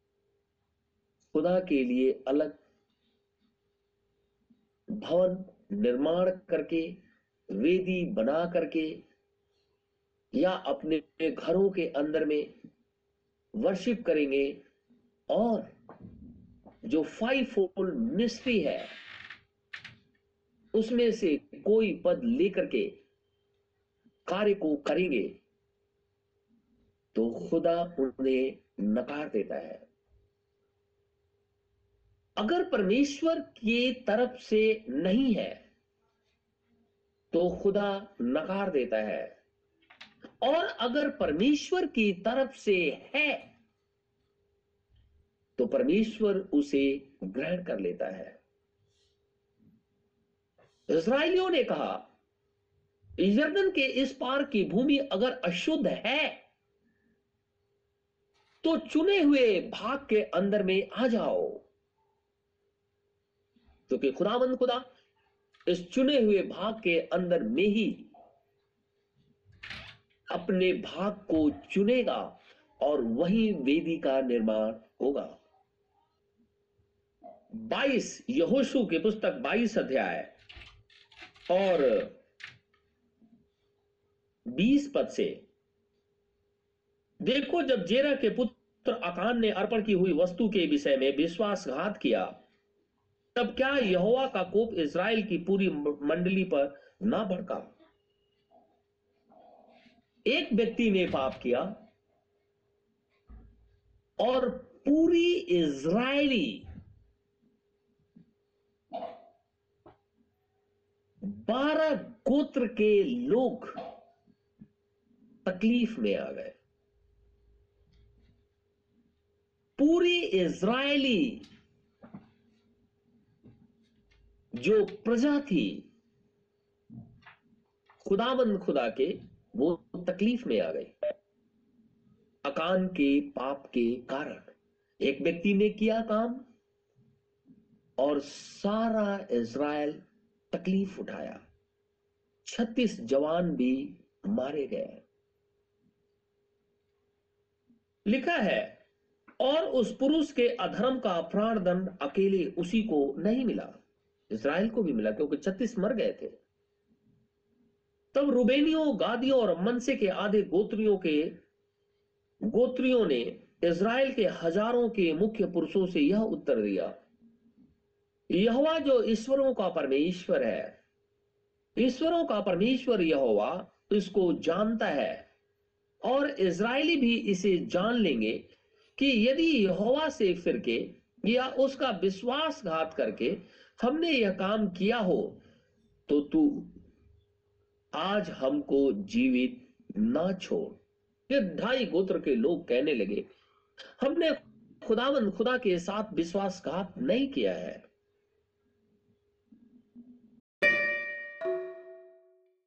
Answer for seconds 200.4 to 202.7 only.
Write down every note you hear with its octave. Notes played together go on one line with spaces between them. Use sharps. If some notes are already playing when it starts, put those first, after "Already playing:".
D5 A#6 D7 D#7
F#4 E5